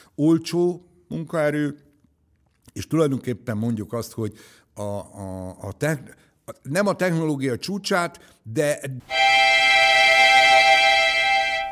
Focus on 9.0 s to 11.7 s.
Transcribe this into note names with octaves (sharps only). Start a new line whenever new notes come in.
E5 G5 C7